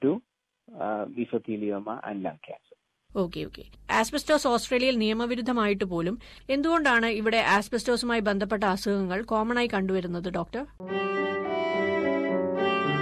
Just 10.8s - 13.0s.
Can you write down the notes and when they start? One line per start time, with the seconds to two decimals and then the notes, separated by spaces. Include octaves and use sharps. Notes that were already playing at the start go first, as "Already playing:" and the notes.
Already playing: F#3
10.89 G3 G4
11.17 D4
11.45 E4 F#4
11.73 G3
12.01 C#4
12.29 F#3
12.57 A3 G4
12.84 D3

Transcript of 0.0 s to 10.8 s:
to mesothelioma and lung cancer okay okay asbestos ഓസ്ട്രേലിയയിൽ നിയമവിരുദ്ധമായിട്ട് പോലും എന്തുകൊണ്ടാണ് ഇവിടെ ആസ്ബസ്റ്റോസുമായി ബന്ധപ്പെട്ട അസുഖങ്ങൾ കോമൺ ആയി കണ്ടുവരുന്നത് ഡോക്ടർ